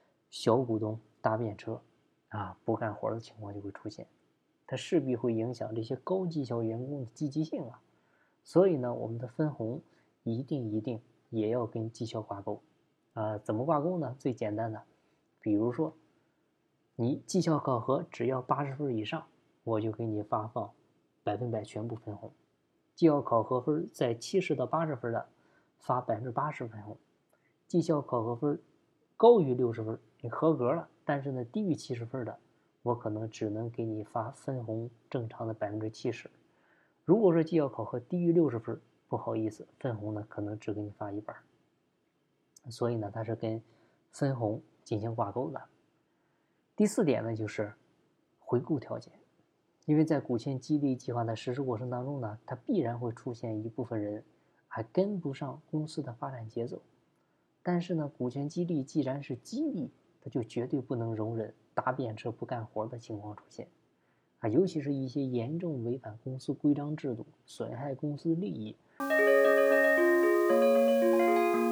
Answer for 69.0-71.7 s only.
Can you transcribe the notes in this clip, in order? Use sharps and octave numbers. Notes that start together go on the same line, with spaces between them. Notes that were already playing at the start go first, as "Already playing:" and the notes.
Already playing: C#4
D#5
G#4
C#5
C#4 D#5
C#5
C#4 D#5
D#5
F4
G#4
A#3 C#5
C#5
A#3 C#5
C#5
F4
G#5
F5
G#4
G#5
A#3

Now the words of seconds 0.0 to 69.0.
小股东搭便车，啊不干活的情况就会出现，它势必会影响这些高绩效员工的积极性啊，所以呢，我们的分红一定一定也要跟绩效挂钩，啊怎么挂钩呢？最简单的，比如说。你绩效考核只要八十分以上，我就给你发放百分百全部分红；绩效考核分在七十到八十分的，发百分之八十分红；绩效考核分高于六十分，你合格了，但是呢低于七十分的，我可能只能给你发分红正常的百分之七十。如果说绩效考核低于六十分，不好意思，分红呢可能只给你发一半。所以呢，它是跟分红进行挂钩的。第四点呢，就是回购条件，因为在股权激励计划的实施过程当中呢，它必然会出现一部分人还跟不上公司的发展节奏。但是呢，股权激励既然是激励，它就绝对不能容忍搭便车不干活的情况出现。啊，尤其是一些严重违反公司规章制度、损害公司利益、